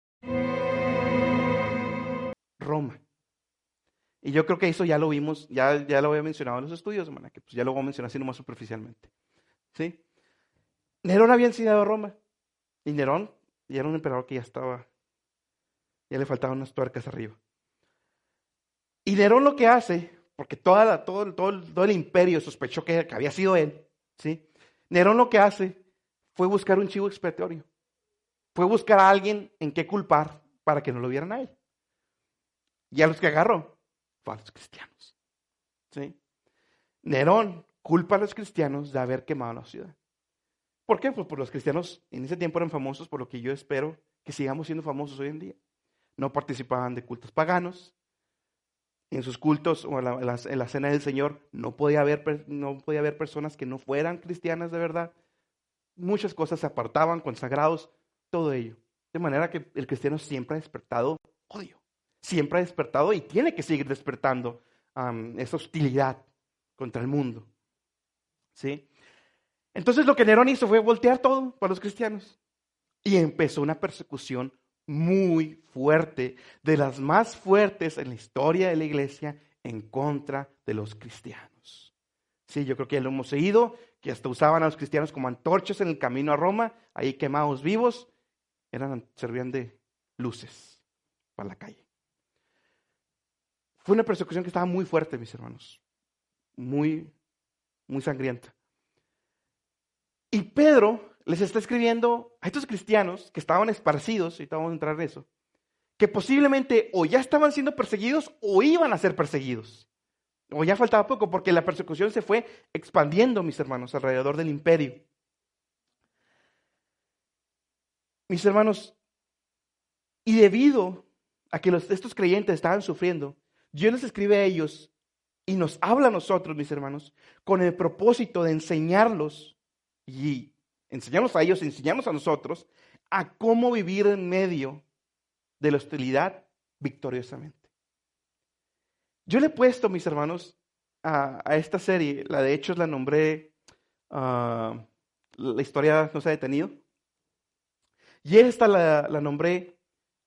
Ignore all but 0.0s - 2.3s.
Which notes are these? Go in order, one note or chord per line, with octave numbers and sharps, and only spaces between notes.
E2 A2 B3 C5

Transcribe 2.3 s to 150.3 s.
Roma. Y yo creo que eso ya lo vimos, ya, ya lo había mencionado en los estudios, hermana, que pues ya lo voy a mencionar así nomás superficialmente. ¿Sí? Nerón había incendiado Roma. Y Nerón ya era un emperador que ya estaba, ya le faltaban unas tuercas arriba. Y Nerón lo que hace porque toda todo, todo, el imperio sospechó que, había sido él. ¿sí? Nerón lo que hace fue buscar un chivo expiatorio. Fue buscar a alguien en qué culpar para que no lo vieran a él. Y a los que agarró fue a los cristianos. ¿sí? Nerón culpa a los cristianos de haber quemado la ciudad. ¿Por qué? Pues porque los cristianos en ese tiempo eran famosos por lo que yo espero que sigamos siendo famosos hoy en día. No participaban de cultos paganos, en sus cultos o en la, cena del Señor no podía, haber, no podía haber personas que no fueran cristianas de verdad. Muchas cosas se apartaban, consagrados, todo ello. De manera que el cristiano siempre ha despertado odio, siempre ha despertado y tiene que seguir despertando esa hostilidad contra el mundo. ¿Sí? Entonces lo que Nerón hizo fue voltear todo para los cristianos y empezó una persecución muy fuerte, de las más fuertes en la historia de la iglesia en contra de los cristianos. Sí, yo creo que ya lo hemos seguido, que hasta usaban a los cristianos como antorchas en el camino a Roma, ahí quemados vivos, eran, servían de luces para la calle. Fue una persecución que estaba muy fuerte, mis hermanos, muy, muy sangrienta. Y Pedro les está escribiendo a estos cristianos que estaban esparcidos, y vamos a entrar en eso, que posiblemente o ya estaban siendo perseguidos o iban a ser perseguidos. O ya faltaba poco, porque la persecución se fue expandiendo, mis hermanos, alrededor del imperio. Mis hermanos, y debido a que estos creyentes estaban sufriendo, Dios les escribe a ellos y nos habla a nosotros, mis hermanos, con el propósito de enseñarlos y enseñamos a ellos, enseñamos a nosotros a cómo vivir en medio de la hostilidad victoriosamente. Yo le he puesto, mis hermanos, a, esta serie, la de Hechos la nombré ah, La historia no se ha detenido. Y esta la, nombré,